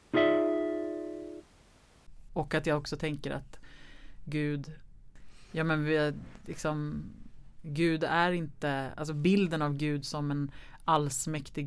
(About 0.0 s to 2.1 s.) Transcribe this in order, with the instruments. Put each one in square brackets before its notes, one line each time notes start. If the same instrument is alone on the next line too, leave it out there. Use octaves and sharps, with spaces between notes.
[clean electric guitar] D#4 F4 G#4 D5 E5